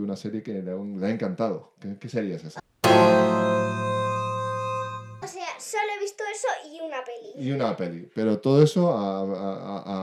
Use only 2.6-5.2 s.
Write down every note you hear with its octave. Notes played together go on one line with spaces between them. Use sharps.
A2 F3 F#3 C5 D#5 E5 G5 D#6